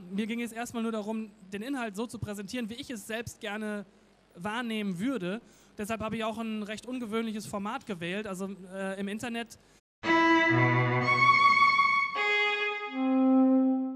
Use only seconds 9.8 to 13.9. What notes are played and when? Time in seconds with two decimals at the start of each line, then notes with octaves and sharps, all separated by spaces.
10.03 E4
10.52 B2
11.05 C#6
12.16 G#4
12.89 C4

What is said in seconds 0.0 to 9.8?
Mir ging es erstmal nur darum, den Inhalt so zu präsentieren, wie ich es selbst gerne wahrnehmen würde. Deshalb habe ich auch ein recht ungewöhnliches Format gewählt. Also äh, im Internet